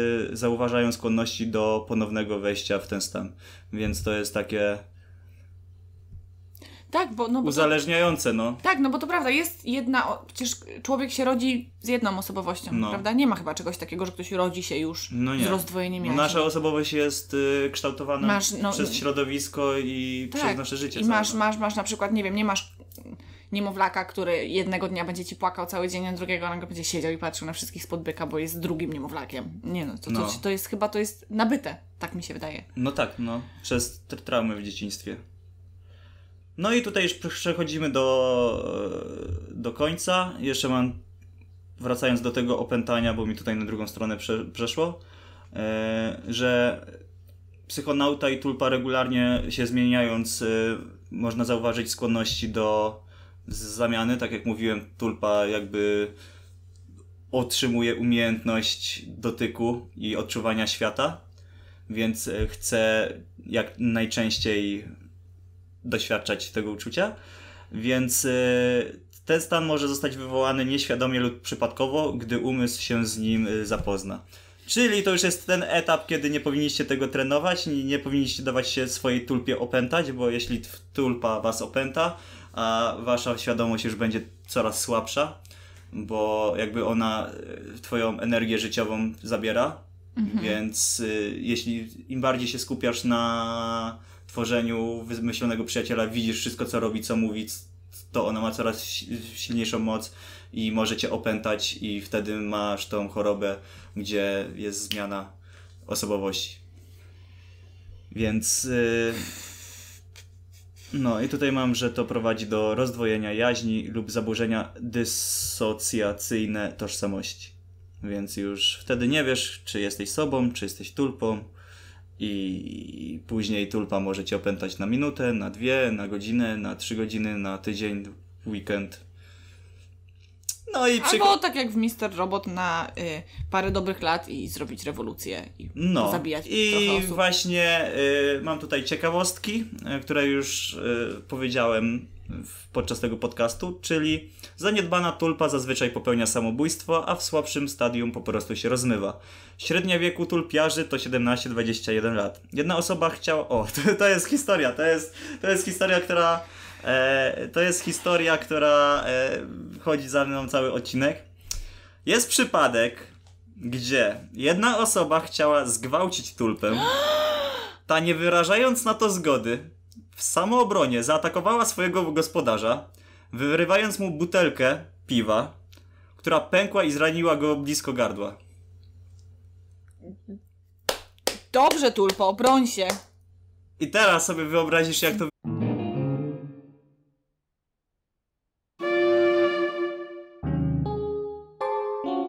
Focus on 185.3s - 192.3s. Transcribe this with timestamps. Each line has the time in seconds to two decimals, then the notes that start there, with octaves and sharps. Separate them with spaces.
185.45 D#2 A2
185.60 A#2 G#3 A#3 B3 D4 D#4
185.76 G#2 F4
185.95 C#3 C4
186.15 D3
188.81 F4 D5
190.43 D#2 C3 D#3 F#3 C#4
190.86 G#4
191.61 G#4 C5 A5 C6 D6
192.04 C#4 F4 F#4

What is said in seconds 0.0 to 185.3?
yy, zauważają skłonności do ponownego wejścia w ten stan. Więc to jest takie Tak, bo, no bo to, uzależniające, no. tak, no bo to prawda, jest jedna, o- przecież człowiek się rodzi z jedną osobowością, No. prawda? Nie ma chyba czegoś takiego, że ktoś rodzi się już No z rozdwojeniem No jaźni. nasza osobowość jest y, kształtowana Masz, no, przez środowisko i przez nasze życie. I całe. masz, masz, masz na przykład, nie wiem, nie masz niemowlaka, który jednego dnia będzie ci płakał cały dzień, a drugiego nagle będzie siedział i patrzył na wszystkich spod byka, bo jest drugim niemowlakiem. Nie no, to, to, No. to jest chyba, to jest nabyte, tak mi się wydaje. No tak, no. Przez tr- traumy w dzieciństwie. No i tutaj już przechodzimy do, do końca. Jeszcze mam, wracając do tego opętania, bo mi tutaj na drugą stronę prze, przeszło, e, że psychonauta i tulpa regularnie się zmieniając, e, można zauważyć skłonności do zamiany. Tak jak mówiłem, tulpa jakby otrzymuje umiejętność dotyku i odczuwania świata, więc e, chce jak najczęściej doświadczać tego uczucia. Więc e, ten stan może zostać wywołany nieświadomie lub przypadkowo, gdy umysł się z nim e, zapozna. Czyli to już jest ten etap, kiedy nie powinniście tego trenować, nie, powinniście dawać się swojej tulpie opętać, bo jeśli tulpa was opęta, a wasza świadomość już będzie coraz słabsza, bo jakby ona e, twoją energię życiową zabiera, więc y, jeśli im bardziej się skupiasz na tworzeniu wymyślonego przyjaciela, widzisz wszystko co robi, co mówi, to ona ma coraz si- silniejszą moc i może cię opętać i wtedy masz tą chorobę, gdzie jest zmiana osobowości. Więc y, no i tutaj mam, że to prowadzi do rozdwojenia jaźni lub zaburzenia dysocjacyjne tożsamości. Więc już wtedy nie wiesz, czy jesteś sobą, czy jesteś tulpą. I później tulpa może cię opętać na minutę, na dwie, na godzinę, na trzy godziny, na tydzień, weekend. No i Albo przykład. tak jak w Mister Robot na y, parę dobrych lat i zrobić rewolucję i No zabijać i właśnie y, mam tutaj ciekawostki, y, które już y, powiedziałem podczas tego podcastu, czyli zaniedbana tulpa zazwyczaj popełnia samobójstwo, a w słabszym stadium po prostu się rozmywa. Średnia wieku tulpiarzy to 17-21 lat. Jedna osoba chciała... O, to, to jest historia, to jest, to jest historia, która... E, to jest historia, która e, chodzi za mną cały odcinek. Jest przypadek, gdzie jedna osoba chciała zgwałcić tulpę, ta nie wyrażając na to zgody, w samoobronie zaatakowała swojego gospodarza, wyrywając mu butelkę piwa, która pękła i zraniła go blisko gardła. Dobrze, Tulpo, broń się. I teraz sobie wyobrazisz, jak to Bok.